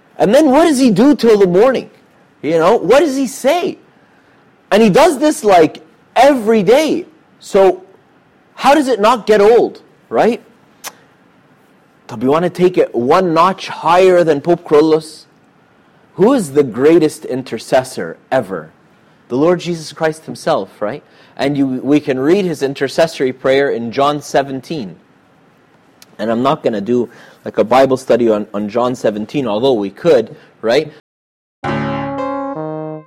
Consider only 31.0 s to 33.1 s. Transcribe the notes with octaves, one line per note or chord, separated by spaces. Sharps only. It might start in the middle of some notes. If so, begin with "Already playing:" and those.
D2 A2 C#4
C5
D#3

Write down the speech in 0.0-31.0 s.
And then what does he do till the morning? You know, what does he say? And he does this like every day. So how does it not get old, right? Do we want to take it one notch higher than Pope Kyrillos? Who is the greatest intercessor ever? The Lord Jesus Christ himself, right? And you, we can read his intercessory prayer in John 17. And I'm not going to do like a Bible study on, on John 17, although we could, right?